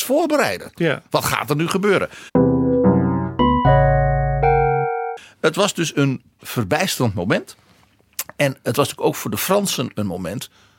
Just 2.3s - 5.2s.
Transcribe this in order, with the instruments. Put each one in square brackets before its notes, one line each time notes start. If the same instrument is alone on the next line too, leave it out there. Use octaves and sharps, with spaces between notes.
[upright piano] E2 C3 [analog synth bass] C4 [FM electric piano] B4
[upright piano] C2 F#2
[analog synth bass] D2 [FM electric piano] B3 [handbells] B5 [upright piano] C6
[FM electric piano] A1 [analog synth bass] C#3 [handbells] C#5 D#5 F#5
[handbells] A#4 F#5 G5